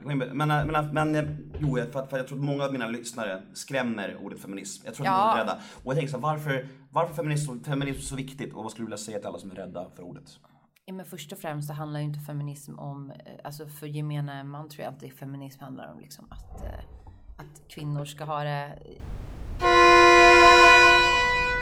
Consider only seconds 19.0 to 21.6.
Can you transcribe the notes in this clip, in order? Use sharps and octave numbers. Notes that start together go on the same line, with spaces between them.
F4 B4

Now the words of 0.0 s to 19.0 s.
Men, men, men, men jo, för, att- för jag tror att många av mina lyssnare skrämmer ordet feminism. Jag tror att Ja. de är rädda. Och jag tänker så här, varför, varför feminism, feminism är så viktigt? Och vad skulle du vilja säga till alla som är rädda för ordet? Ja, men först och främst så handlar ju inte feminism om, eh, alltså för gemene man tror jag inte feminism handlar om liksom att, eh, att kvinnor ska ha det